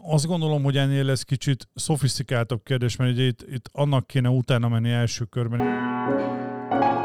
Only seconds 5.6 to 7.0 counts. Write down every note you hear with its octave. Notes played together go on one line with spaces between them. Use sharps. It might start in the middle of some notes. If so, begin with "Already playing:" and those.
Already playing: B2 G#3 B3 F#5
B2 G#3 C#4
A#2 A#3 C#4 F#5
G#5